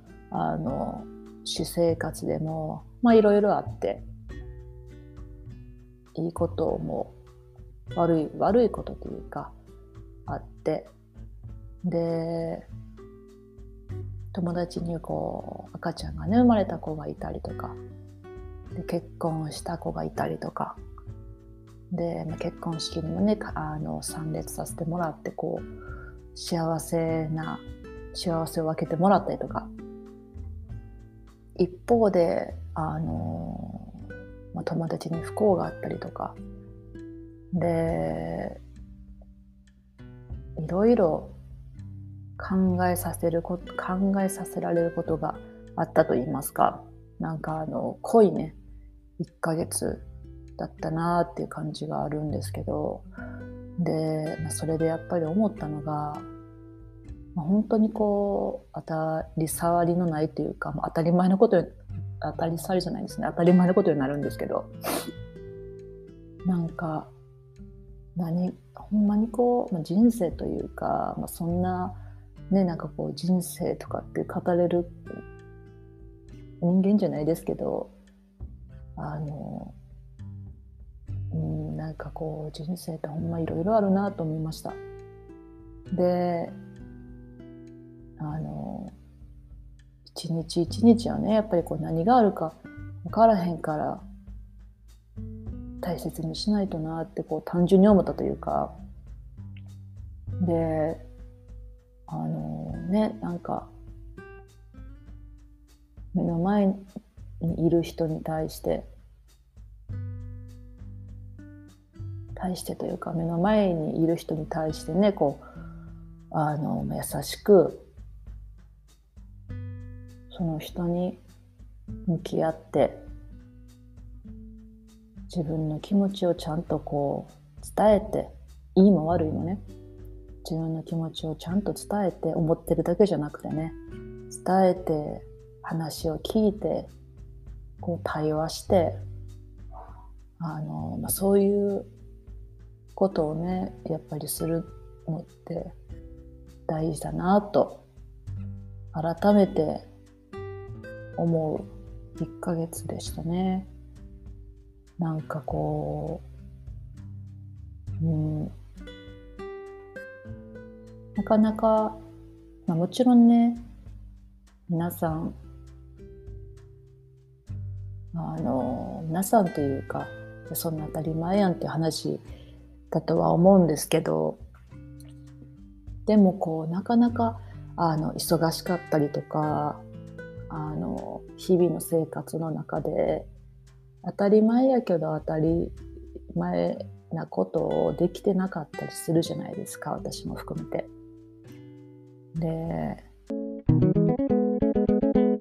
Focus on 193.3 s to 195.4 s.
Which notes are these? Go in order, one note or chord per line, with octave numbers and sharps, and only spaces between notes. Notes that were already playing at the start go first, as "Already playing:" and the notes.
Already playing: A3 C#4
B2 D#3
D#3 F#3
E3 G#3
B3
C#4
G#3 B3
A3 C#4
G#3 B3
G#3 B3
A3 C#4
G#3 B3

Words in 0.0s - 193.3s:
あの私生活でもまあいろいろあっていいことも悪い悪いことというかあって。で友達にこう赤ちゃんがね生まれた子がいたりとかで結婚した子がいたりとか。で、まあ、結婚式にもねあの参列させてもらってこう幸せな幸せを分けてもらったりとか。一方であの、まあ、友達に不幸があったりとか。でいろいろ考えさせること考えさせられることがあったと言いますか。なんかあの濃いね。1ヶ月 だったなっていう感じがあるんですけどで、まあ、それでやっぱり思ったのが、まあ、本当にこう当たり障りのないというか、まあ、当たり前のこと当たり障りじゃないですね。当たり前のことになるんですけどなんか何ほんまにこう、まあ、人生というか、まあ、そんなねなんかこう人生とかって語れる人間じゃないですけどあのうんなんかこう人生ってほんまいろいろあるなと思いました。であの一日一日はねやっぱりこう何があるか分からへんから大切にしないとなってこう単純に思ったというか。であのねなんか目の前いる人に対して対してというか目の前にいる人に対してねこうあの優しくその人に向き合って自分の気持ちをちゃんとこう伝えていいも悪いもね自分の気持ちをちゃんと伝えて思ってるだけじゃなくてね伝えて話を聞いてこう対話してあの、まあ、そういうことをねやっぱりするのって大事だなと改めて思 う1ヶ月でしたね。なんかこう、うん、なかなか、まあ、もちろんね皆さん皆さんというかそんな当たり前やんっていう話だとは思うんですけどでもこうなかなかあの忙しかったりとかあの日々の生活の中で当たり前やけど当たり前なことをできてなかったりするじゃないですか私も含めて。で